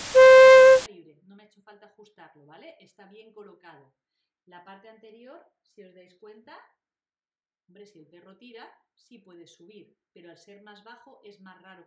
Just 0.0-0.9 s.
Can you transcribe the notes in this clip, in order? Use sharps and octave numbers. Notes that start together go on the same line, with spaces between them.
C5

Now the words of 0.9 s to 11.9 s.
libre, no me ha hecho falta ajustarlo, ¿vale? Está bien colocado. La parte anterior, si os dais cuenta, hombre, si el perro tira, sí puede subir, pero al ser más bajo es más raro